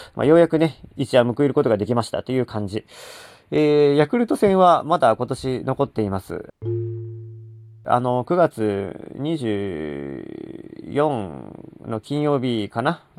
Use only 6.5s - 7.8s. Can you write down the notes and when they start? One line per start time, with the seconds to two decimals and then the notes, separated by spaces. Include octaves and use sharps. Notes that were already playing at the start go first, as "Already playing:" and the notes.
6.62 A2 F4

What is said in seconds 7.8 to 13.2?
あの、9月24の金曜日かな？